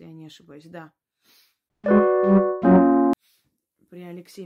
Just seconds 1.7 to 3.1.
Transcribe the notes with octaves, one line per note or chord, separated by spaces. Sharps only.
G#3 F#4 B4 D5
G3
F#3 A#3 C#4 F4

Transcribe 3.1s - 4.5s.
при Алексее